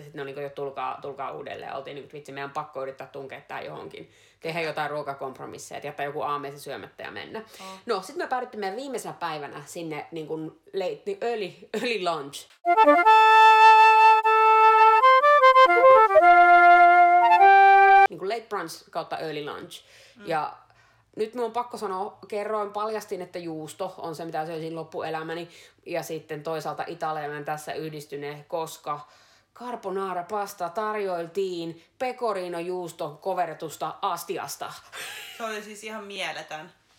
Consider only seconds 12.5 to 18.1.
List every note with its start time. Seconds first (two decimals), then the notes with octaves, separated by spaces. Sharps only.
12.65 F4 F5
12.75 A4 A5
12.85 D4 D5
12.95 F4 F5
13.05 A4 A5
14.23 A4 A5
15.01 C5 C6
15.22 D5 D6
15.41 C5 C6
15.54 C5 C6
15.67 F4 F5
15.75 A#4
15.80 C5
15.88 G4
15.94 A4
16.07 G4
16.14 D#5
16.19 F4 F5
17.22 A#5
17.30 A5
17.38 G4 G5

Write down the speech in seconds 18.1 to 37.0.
niin kuin late brunch kautta early lunch. Mm. Ja nyt minun on pakko sanoa, kerroin, paljastin, että juusto on se, mitä söisin loppuelämäni. Ja sitten toisaalta italialainen tässä yhdistyneen, koska carbonara pasta tarjoiltiin pecorino juusto kovertusta astiasta. Se oli siis ihan mieletön.